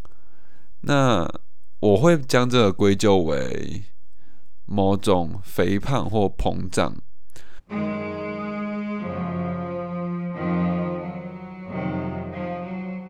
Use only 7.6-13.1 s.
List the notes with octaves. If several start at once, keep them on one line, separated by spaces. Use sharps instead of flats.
F#2 D#3 G#3
C#3 F3
F#2
F2 D#3 F3
F#3
F2 C3 D#3
F3
F#3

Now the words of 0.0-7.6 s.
那我会将这个归咎为。某种肥胖或膨胀，